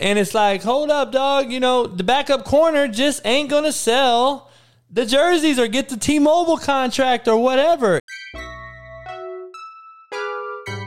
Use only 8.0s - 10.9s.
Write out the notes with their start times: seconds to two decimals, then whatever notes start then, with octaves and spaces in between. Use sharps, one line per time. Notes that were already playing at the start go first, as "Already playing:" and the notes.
8.08 G6 B6 C#7 D7
8.34 B1 E5 C#6 A#6 B6
9.06 F#4 E5
9.54 E6
10.12 G#4 B4 D6 F6
10.66 G#2 G3 B5 G6 B6 C#7